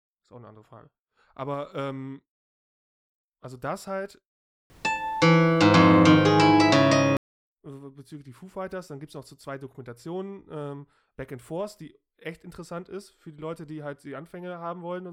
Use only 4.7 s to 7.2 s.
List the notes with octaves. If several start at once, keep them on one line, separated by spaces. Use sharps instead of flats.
A5
E3
G#2
F2
D#3
G#4
E4
E5
C#3
D#5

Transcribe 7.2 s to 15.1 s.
äh, bezüglich die Foo Fighters, dann gibt es noch so zwei Dokumentationen, ähm, Back and Forth, die echt interessant ist für die Leute, die halt die Anfänge haben wollen und